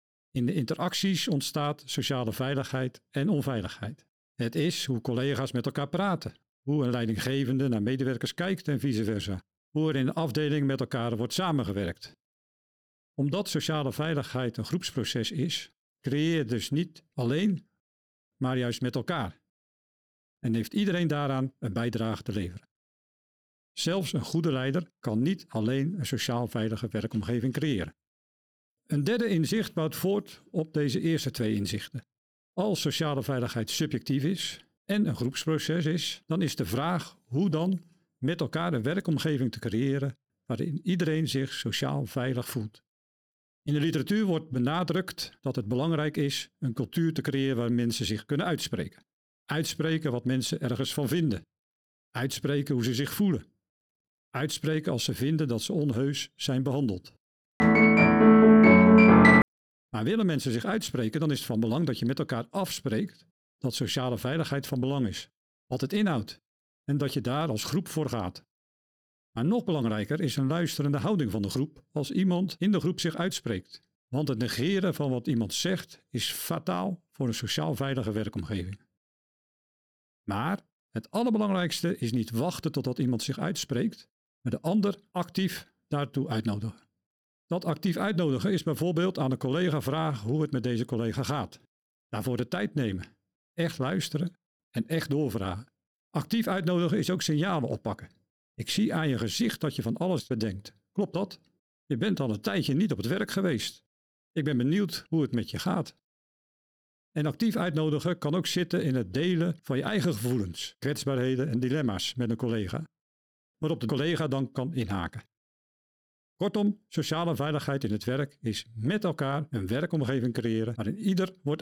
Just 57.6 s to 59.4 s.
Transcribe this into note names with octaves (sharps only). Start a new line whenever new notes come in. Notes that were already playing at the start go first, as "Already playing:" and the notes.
Already playing: E2 A3 B6
A3 C#7
E2 D7
A3
A3
F#2 C#7
A3
D7
F#1
B6